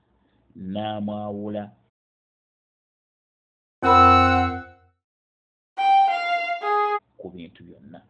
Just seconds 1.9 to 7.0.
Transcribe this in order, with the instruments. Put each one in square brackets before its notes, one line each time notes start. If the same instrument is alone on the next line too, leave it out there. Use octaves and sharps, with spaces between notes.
[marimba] F2 A#4 B5 [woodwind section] C4 F#5 E6
[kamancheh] G5
F5
G#4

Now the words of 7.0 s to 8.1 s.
ku bintu byonna.